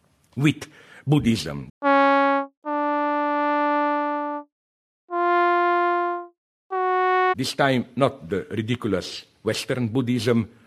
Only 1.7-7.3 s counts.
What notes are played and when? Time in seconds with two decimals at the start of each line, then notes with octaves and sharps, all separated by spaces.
1.84 C#4
2.67 D4
5.11 F4
6.73 F#4